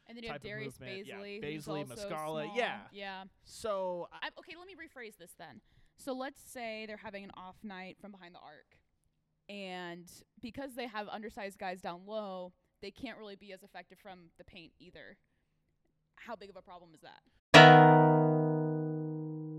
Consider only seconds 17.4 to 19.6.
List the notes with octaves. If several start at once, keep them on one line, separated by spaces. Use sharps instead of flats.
D#3 B3 A#4 E5 A#5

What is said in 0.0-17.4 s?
And then you have type of Darius movement. Yeah, Bazley, Muscala, small. yeah. Yeah. So I, I, okay, let me rephrase this then. So let's say they're having an off night from behind the arc, and because they have undersized guys down low, they can't really be as effective from the paint either. How big of a problem is that?